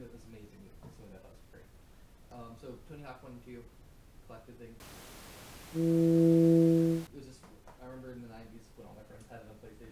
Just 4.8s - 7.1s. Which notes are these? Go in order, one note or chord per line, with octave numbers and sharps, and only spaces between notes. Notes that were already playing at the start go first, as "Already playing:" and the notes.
E3